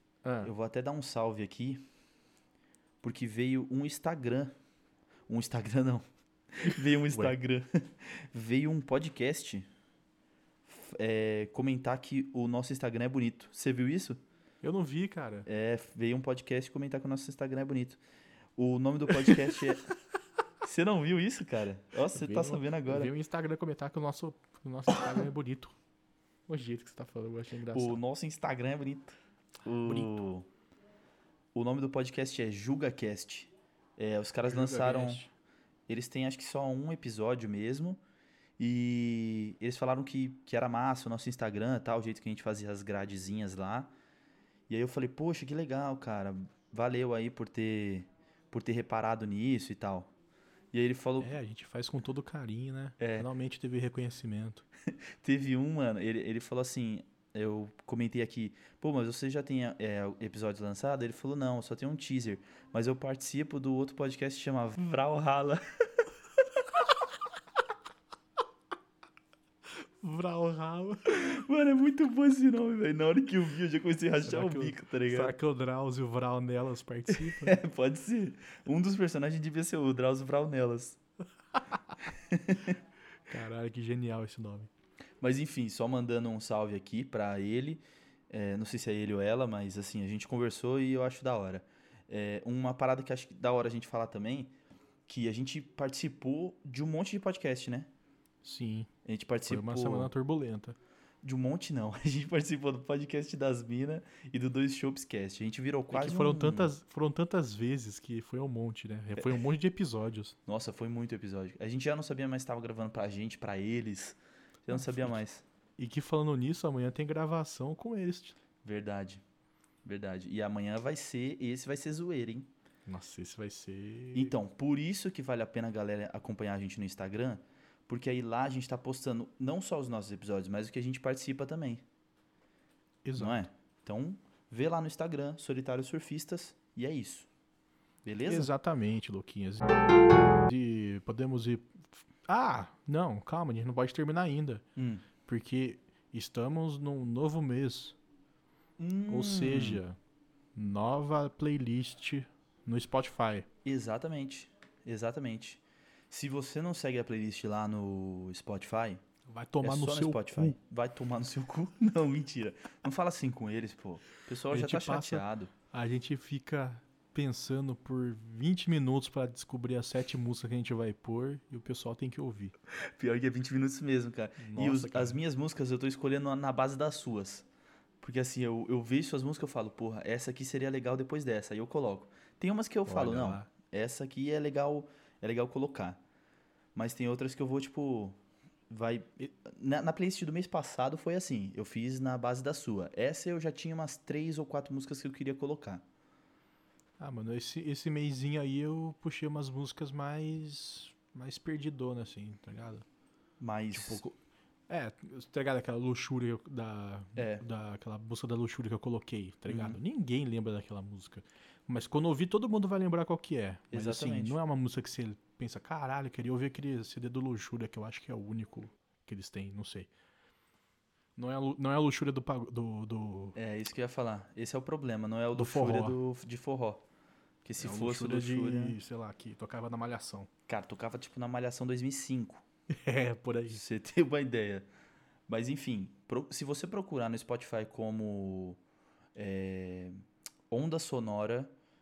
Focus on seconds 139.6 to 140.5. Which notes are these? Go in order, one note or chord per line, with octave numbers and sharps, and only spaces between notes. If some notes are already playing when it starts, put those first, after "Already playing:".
Already playing: B1 B2 G#3
G4 A4
F4 G4
E2 B2 G#3 F#4 G#4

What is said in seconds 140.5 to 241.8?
E podemos ir. Ah, não, calma, a gente não pode terminar ainda. Hum. Porque estamos num novo mês. Ou Hum, seja, nova playlist no Spotify. Exatamente. Exatamente. Se você não segue a playlist lá no Spotify, Vai tomar é no seu Spotify. cu. Vai tomar no seu cu? Não, mentira. Não fala assim com eles, pô. O pessoal já tá passa- chateado. A gente fica pensando por 20 minutos pra descobrir as sete músicas que a gente vai pôr e o pessoal tem que ouvir. Pior que é 20 minutos mesmo, cara. e Nossa, os- cara. as minhas músicas eu tô escolhendo na base das suas. Porque assim, eu, eu vejo suas músicas e falo, porra, essa aqui seria legal depois dessa. Aí eu coloco. Tem umas que eu falo, Olha não, lá. essa aqui é legal, é legal colocar. Mas tem outras que eu vou, tipo. Vai. Na, na playlist do mês passado foi assim. Eu fiz na base da sua. Essa eu já tinha umas três ou quatro músicas que eu queria colocar. Ah, mano, esse, esse mêsinho aí eu puxei umas músicas mais. mais perdidonas, assim, tá ligado? Mas. Tipo, É, tá ligado? Aquela luxúria da. É. da aquela música da luxúria que eu coloquei, tá ligado? Uhum. Ninguém lembra daquela música. Mas quando ouvir, todo mundo vai lembrar qual que é. Mas Exatamente. assim, não é uma música que você pensa, caralho, eu queria ouvir aquele CD do Luxúria, que eu acho que é o único que eles têm, não sei. Não é não é a luxúria do, do, do, É, isso que eu ia falar. Esse é o problema, não é o Do Fúria forró. do, de forró. Porque se é fosse o luxúria Luxúria... de, sei lá, que tocava na Malhação. Cara, tocava tipo na Malhação 2005. É, por aí. Você ter uma ideia. Mas enfim, pro- se você procurar no Spotify como é, Onda Sonora